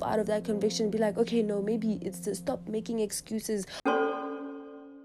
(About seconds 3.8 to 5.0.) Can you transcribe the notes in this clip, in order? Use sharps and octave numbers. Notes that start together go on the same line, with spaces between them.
C#4 A4 C5 D5 C6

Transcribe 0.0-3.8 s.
out of that conviction. Be like, okay, no, maybe it's to stop making excuses